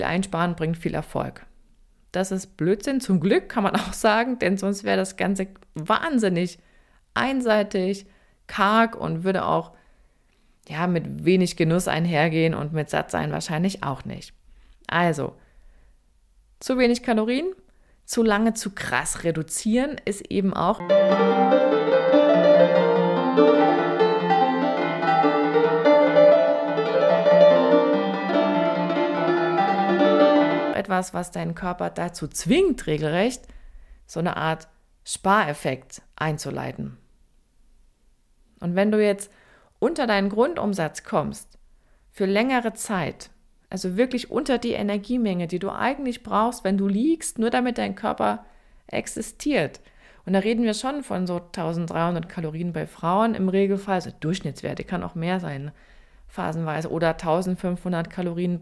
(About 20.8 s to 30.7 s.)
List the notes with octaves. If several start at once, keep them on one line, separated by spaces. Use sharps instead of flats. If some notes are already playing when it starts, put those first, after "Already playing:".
Already playing: F3
G3 D5
G3 A4
A#4
C4
D4 C5
E3 A4
A#4
E3 C5
C5
D4 D5
F3 E5
D5
F3 C5
F3 A#4
F3
C4
D4 A4
A#4
A4
E3 G4
F4
E3
F3 A4
F3
G4
C4
D4 E4
E3 F4
E3
G4
D4 A4
E3
A#4
E3
D4 D5
C5
E3
D5
E3 E5
D4
E3
A4
E3 A#4
C5
D5
F3 E5
D5
F3
D5
C4
A#4
D4
G3
G3
F4
D4 E4
F3
E4
F3
E4
D4 F4
E3 E4
F4
E3
G3 G4
G4
G3 F4
F4
D4
A4
D4 G4
E3 E4
F4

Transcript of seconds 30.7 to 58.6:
etwas, was deinen Körper dazu zwingt, regelrecht so eine Art Spareffekt einzuleiten. Und wenn du jetzt unter deinen Grundumsatz kommst, für längere Zeit, also wirklich unter die Energiemenge, die du eigentlich brauchst, wenn du liegst, nur damit dein Körper existiert. Und da reden wir schon von so 1300 Kalorien bei Frauen im Regelfall, also Durchschnittswerte, kann auch mehr sein, phasenweise, oder 1500 Kalorien